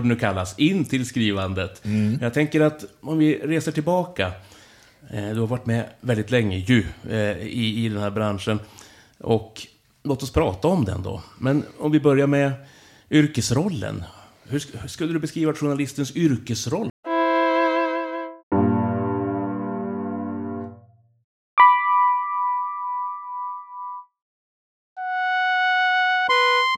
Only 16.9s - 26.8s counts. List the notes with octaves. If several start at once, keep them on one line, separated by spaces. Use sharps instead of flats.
E4 C5
G2 A#2
B5 D6
F#5
B4 C6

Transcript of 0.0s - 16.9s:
det nu kallas, in till skrivandet. Mm. Jag tänker att om vi reser tillbaka. Eh, du har varit med väldigt länge ju, i, i den här branschen. Och låt oss prata om den då. Men om vi börjar med yrkesrollen. Hur skulle du beskriva att journalistens yrkesroll